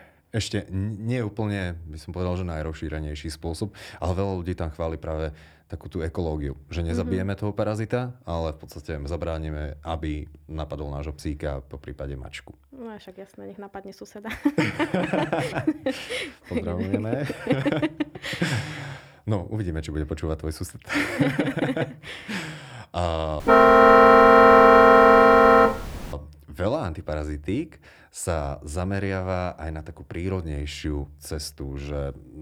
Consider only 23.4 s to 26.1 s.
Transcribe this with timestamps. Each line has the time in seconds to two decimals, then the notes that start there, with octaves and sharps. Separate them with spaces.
23.48 A3 C4 A#4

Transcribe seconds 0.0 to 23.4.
ešte nie úplne, by som povedal, že najrozšírenejší spôsob, ale veľa ľudí tam chváli práve takú tú ekológiu, že nezabijeme mm-hmm. toho parazita, ale v podstate zabránime, aby napadol nášho psíka, po prípade mačku. No však jasné, nech napadne suseda. Pozdravujeme. no, uvidíme, či bude počúvať tvoj sused. A